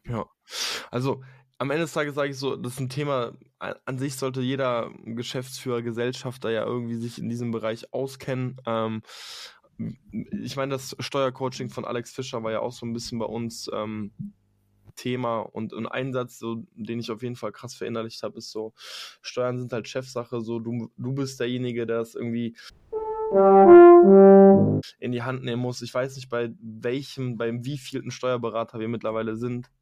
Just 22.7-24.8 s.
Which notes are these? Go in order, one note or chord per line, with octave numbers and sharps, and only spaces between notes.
A4
G3
F4
G3
G#1